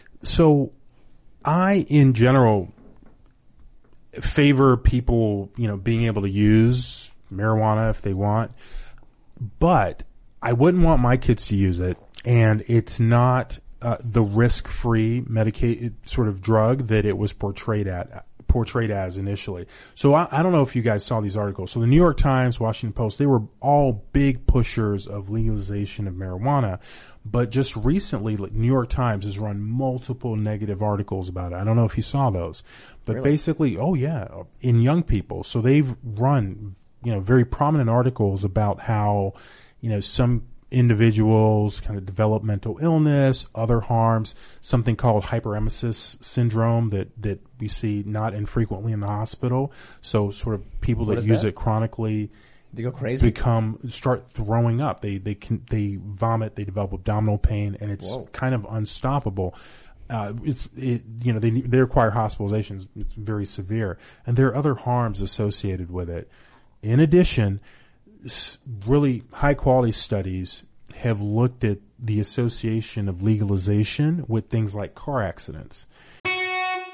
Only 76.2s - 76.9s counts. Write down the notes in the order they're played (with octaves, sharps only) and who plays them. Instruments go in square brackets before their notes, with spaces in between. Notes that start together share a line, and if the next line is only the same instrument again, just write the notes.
[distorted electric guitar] F#4